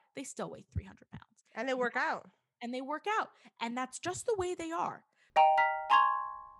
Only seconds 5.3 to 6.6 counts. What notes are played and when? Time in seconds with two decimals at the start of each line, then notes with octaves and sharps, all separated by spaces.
5.36 D#5 G5 A#5
5.58 A#5 F6 B6
5.90 G#5 A#5 C6 C#6 G#6 F7